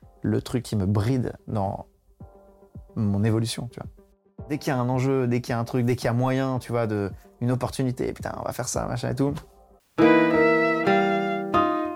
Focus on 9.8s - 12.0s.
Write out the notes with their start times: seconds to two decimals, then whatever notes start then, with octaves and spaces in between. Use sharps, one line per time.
9.98 E3 A#3 D#4 E4 B4
10.34 A#4 E5
10.87 G3 F5
11.54 D#4 F4 D#6